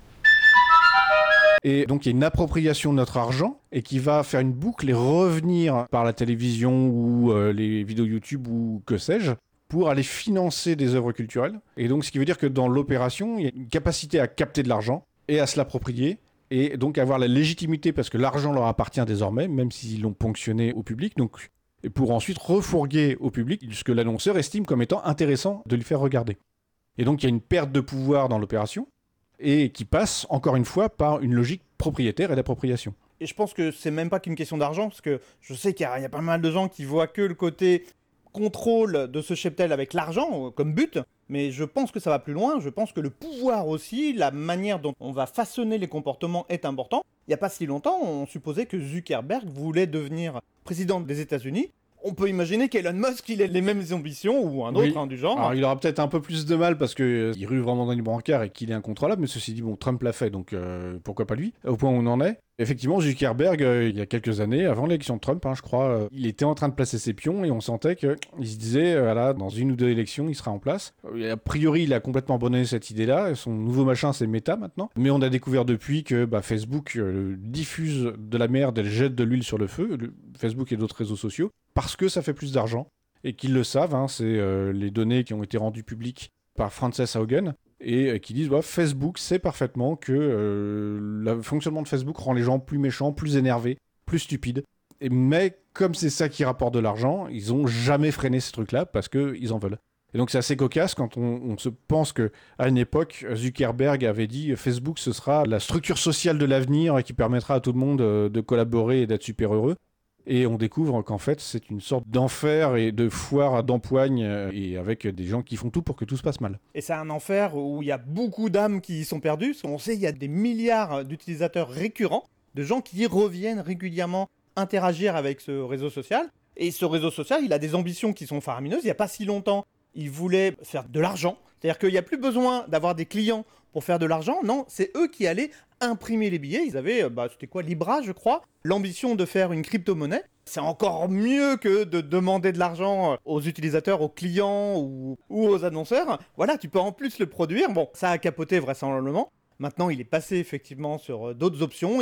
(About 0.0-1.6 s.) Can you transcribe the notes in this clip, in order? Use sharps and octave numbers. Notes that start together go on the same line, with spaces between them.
A6
A6
B5
E6
F6
G5
D#5
G#6
D#5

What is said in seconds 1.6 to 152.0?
Et donc il y a une appropriation de notre argent et qui va faire une boucle et revenir par la télévision ou euh, les vidéos YouTube ou que sais-je pour aller financer des œuvres culturelles. Et donc ce qui veut dire que dans l'opération, il y a une capacité à capter de l'argent et à se l'approprier et donc avoir la légitimité parce que l'argent leur appartient désormais, même s'ils l'ont ponctionné au public. Donc, et pour ensuite refourguer au public ce que l'annonceur estime comme étant intéressant de lui faire regarder. Et donc il y a une perte de pouvoir dans l'opération et qui passe encore une fois par une logique propriétaire et d'appropriation. Et je pense que c'est même pas qu'une question d'argent, parce que je sais qu'il y, a pas mal de gens qui voient que le côté contrôle de ce cheptel avec l'argent euh, comme but, mais je pense que ça va plus loin, je pense que le pouvoir aussi, la manière dont on va façonner les comportements est important. Il n'y a pas si longtemps, on supposait que Zuckerberg voulait devenir président des États-Unis. On peut imaginer qu'Elon Musk il ait les mêmes ambitions ou un autre hein, du genre. Alors il aura peut-être un peu plus de mal parce que euh, il rue vraiment dans les brancards et qu'il est incontrôlable, mais ceci dit bon Trump l'a fait donc euh, pourquoi pas lui? Au point où on en est? Effectivement, Zuckerberg, euh, il y a quelques années, avant l'élection de Trump, hein, je crois, euh, il était en train de placer ses pions et on sentait qu'il se disait, euh, voilà, dans une ou deux élections, il sera en place. a priori, il a complètement abandonné cette idée-là. Son nouveau machin, c'est Meta maintenant. Mais on a découvert depuis que bah, Facebook diffuse de la merde et jette de l'huile sur le feu, Facebook et d'autres réseaux sociaux, parce que ça fait plus d'argent. Et qu'ils le savent, hein, c'est les données qui ont été rendues publiques par Frances Haugen et euh, qui disent bah, Facebook sait parfaitement que euh, le fonctionnement de Facebook rend les gens plus méchants, plus énervés, plus stupides. Mais comme c'est ça qui rapporte de l'argent, ils ont jamais freiné ce truc-là parce qu'ils en veulent. Et donc c'est assez cocasse quand on, on, se pense que à une époque Zuckerberg avait dit Facebook ce sera la structure sociale de l'avenir qui permettra à tout le monde euh, de collaborer et d'être super heureux. Et on découvre qu'en fait, c'est une sorte d'enfer et de foire d'empoigne, euh, et avec des gens qui font tout pour que tout se passe mal. Et c'est un enfer où il y a beaucoup d'âmes qui y sont perdues. On sait qu'il y a des milliards d'utilisateurs récurrents, de gens qui reviennent régulièrement interagir avec ce réseau social. Et ce réseau social, il a des ambitions qui sont faramineuses. Il n'y a pas si longtemps, il voulait faire de l'argent. C'est-à-dire qu'il n'y a plus besoin d'avoir des clients pour faire de l'argent. Non, c'est eux qui allaient imprimer les billets. Ils avaient, euh, bah, c'était quoi, Libra, je crois, l'ambition de faire une crypto-monnaie. C'est encore mieux que de demander de l'argent euh, aux utilisateurs, aux clients ou, aux annonceurs. Voilà, tu peux en plus le produire. Bon, ça a capoté vraisemblablement. Maintenant, il est passé effectivement sur euh, d'autres options.